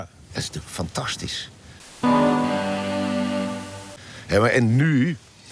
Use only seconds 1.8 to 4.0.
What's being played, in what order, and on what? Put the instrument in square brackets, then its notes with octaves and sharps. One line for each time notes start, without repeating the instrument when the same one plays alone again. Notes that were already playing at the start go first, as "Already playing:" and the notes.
[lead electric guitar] D#3 [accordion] F#3 G#3 D4 [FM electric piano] B3
[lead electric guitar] G2 [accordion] D4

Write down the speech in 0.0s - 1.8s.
Dat is natuurlijk fantastisch.